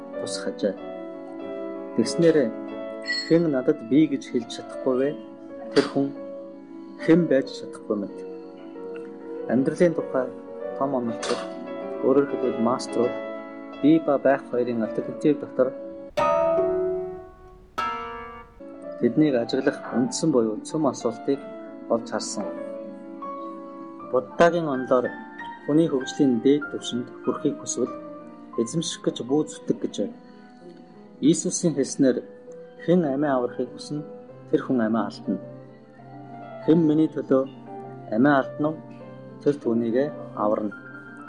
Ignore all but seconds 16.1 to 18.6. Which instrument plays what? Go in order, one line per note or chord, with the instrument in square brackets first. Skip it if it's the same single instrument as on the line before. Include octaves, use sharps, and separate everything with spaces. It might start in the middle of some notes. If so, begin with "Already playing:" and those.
[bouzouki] E3 F#3 E5 [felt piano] D5 A#5 D#6
[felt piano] F#4
[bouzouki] A#3 B3 A#4 [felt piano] E6